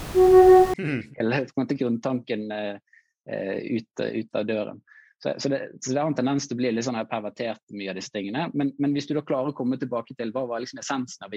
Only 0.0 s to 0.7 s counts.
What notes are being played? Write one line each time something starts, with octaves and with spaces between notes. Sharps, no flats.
F#4
F#4
F#4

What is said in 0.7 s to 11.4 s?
hele grunntanken eh, eh, ut, ut, av døren. Så, så, det, så, det, er en tendens til å bli litt sånn pervertert, mye av disse tingene. Men, men, hvis du da klarer å komme tilbake til hva var liksom essensen av